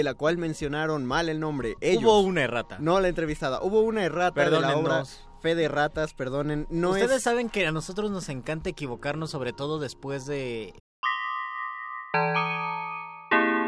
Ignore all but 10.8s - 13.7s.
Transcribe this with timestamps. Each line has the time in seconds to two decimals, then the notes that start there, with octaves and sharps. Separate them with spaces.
11.03 C6 D6 D#6 A#6 B6
12.14 E3 D5 A5 A#5 G#6
12.35 A5 A#5 D6 D#6 C#7 D#7
13.31 A#3 C4 E4 G4 G#4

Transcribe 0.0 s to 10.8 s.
la cual mencionaron mal el nombre. Ellos. Hubo una errata. No la entrevistada. Hubo una errata de la obra. Fe de ratas, perdonen. No Ustedes es... saben que a nosotros nos encanta equivocarnos, sobre todo después de